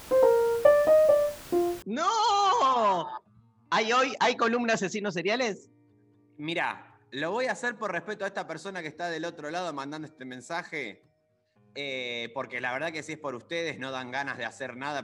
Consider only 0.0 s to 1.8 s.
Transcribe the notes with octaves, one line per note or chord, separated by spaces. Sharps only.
C5
A#4
D5
D#5
D5
F4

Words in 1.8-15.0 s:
¡No! ¿Hay hoy, hay columna asesinos seriales? Mira, lo voy a hacer por respeto a esta persona que está del otro lado mandando este mensaje. eh, porque la verdad que si es por ustedes no dan ganas de hacer nada